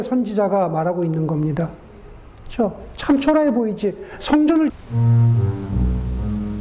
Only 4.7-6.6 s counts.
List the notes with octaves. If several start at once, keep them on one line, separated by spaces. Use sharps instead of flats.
A#2
G2
B1
G#2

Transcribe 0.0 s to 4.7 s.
선지자가 말하고 있는 겁니다. 그렇죠? 참 초라해 보이지. 성전을